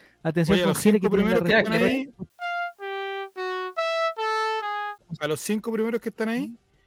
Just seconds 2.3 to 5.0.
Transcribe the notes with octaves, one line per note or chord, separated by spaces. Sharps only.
F5
G4
F#4
E5
A4
G#4